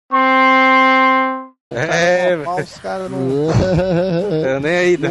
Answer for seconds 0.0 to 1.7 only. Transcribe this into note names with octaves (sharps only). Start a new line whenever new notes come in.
C4 C6